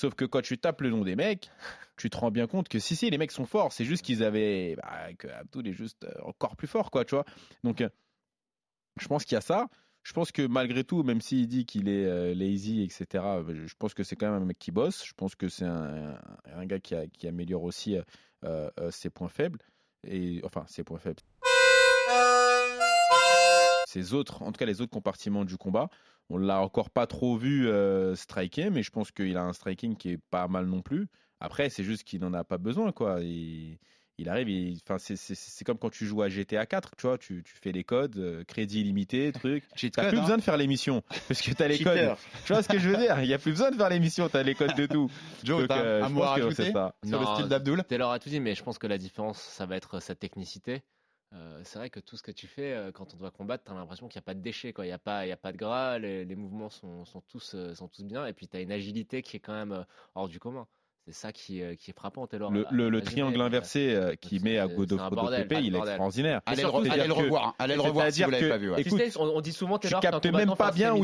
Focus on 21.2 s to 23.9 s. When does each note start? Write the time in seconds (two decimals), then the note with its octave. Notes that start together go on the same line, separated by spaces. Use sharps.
21.45 B4 C5
22.08 B3
22.80 F5
23.11 C5 F5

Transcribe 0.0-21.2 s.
Sauf que quand tu tapes le nom des mecs, tu te rends bien compte que si, si, les mecs sont forts. C'est juste qu'ils avaient. Bah, que Abdul est juste euh, encore plus fort, quoi, tu vois. Donc, euh, je pense qu'il y a ça. Je pense que malgré tout, même s'il dit qu'il est euh, lazy, etc., je pense que c'est quand même un mec qui bosse. Je pense que c'est un, un- un gars qui, a- qui améliore aussi ses points faibles. Et, enfin, ses points faibles.